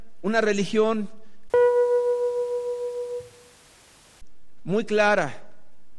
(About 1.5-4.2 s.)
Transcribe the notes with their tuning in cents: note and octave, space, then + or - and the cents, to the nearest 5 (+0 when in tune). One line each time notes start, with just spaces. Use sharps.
B4 -25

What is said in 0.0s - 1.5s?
una religión